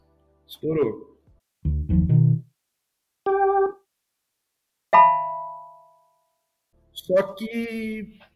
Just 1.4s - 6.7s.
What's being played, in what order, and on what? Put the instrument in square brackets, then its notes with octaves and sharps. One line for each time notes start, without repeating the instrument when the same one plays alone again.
[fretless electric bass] D2
F#1 D#2 F3
B2 D#3
[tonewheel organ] G4
[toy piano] E5 F5 A5 B5